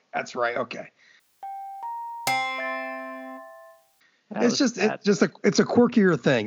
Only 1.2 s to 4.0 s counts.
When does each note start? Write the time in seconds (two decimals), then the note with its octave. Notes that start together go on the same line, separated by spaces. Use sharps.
1.43 G5
1.83 A#5
2.27 C4
2.58 E5 C6 A6